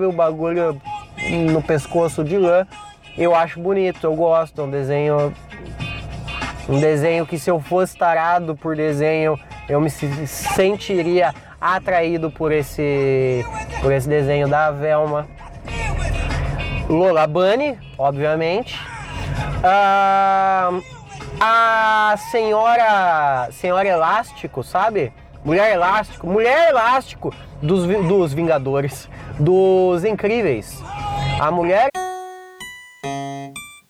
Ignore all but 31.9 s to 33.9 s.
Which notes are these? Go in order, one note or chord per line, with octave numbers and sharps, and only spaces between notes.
F#4
B5
C#3
D6